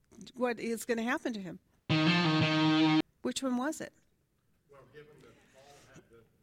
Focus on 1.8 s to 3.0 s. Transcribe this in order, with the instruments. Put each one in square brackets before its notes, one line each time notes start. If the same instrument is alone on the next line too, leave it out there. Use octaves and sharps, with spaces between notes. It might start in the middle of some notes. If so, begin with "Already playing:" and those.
[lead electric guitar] D#3
F3
D#3
D#3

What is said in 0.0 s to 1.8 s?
what is going to happen to him.